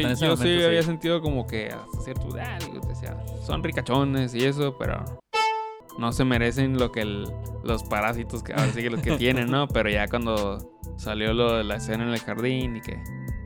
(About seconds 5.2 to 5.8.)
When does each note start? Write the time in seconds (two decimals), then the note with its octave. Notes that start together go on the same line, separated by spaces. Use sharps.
5.34 A4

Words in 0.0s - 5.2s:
Sí, en ese yo momento, sí había sentido como que hasta cierto decía, son ricachones y eso, pero